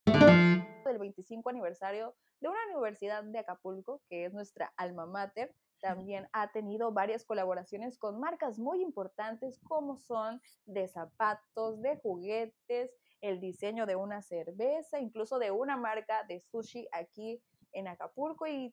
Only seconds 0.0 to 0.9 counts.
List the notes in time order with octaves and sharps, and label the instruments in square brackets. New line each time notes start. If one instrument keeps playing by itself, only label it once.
[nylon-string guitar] A3
D3
D4
F3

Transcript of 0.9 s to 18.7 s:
del 25 aniversario de una universidad de Acapulco, que es nuestra alma mater. También ha tenido varias colaboraciones con marcas muy importantes como son de zapatos, de juguetes, el diseño de una cerveza, incluso de una marca de sushi aquí en Acapulco y